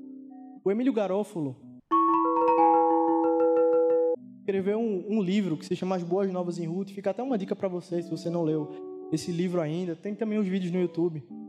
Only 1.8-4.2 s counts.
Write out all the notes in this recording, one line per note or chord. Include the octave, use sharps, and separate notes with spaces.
E4 C#6
E4
B5
B4
A#5
B4
A#5
E4 G#5
B4
E4
E4
B4
B4
B4
B4
B4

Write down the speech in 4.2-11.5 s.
escreveu um, um, livro que se chama As Boas Novas em Ruth. Fica até uma dica para você, se você não leu esse livro ainda. Tem também os vídeos no YouTube.